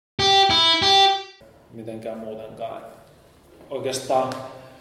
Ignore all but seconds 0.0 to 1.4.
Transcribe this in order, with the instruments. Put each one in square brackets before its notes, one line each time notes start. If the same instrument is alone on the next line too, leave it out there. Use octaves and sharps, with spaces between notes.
[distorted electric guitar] G4
E4
G4